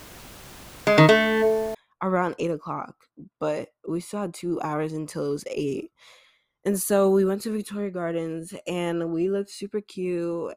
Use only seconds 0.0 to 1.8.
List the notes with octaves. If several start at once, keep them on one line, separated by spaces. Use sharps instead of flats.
G#3
D#3
A3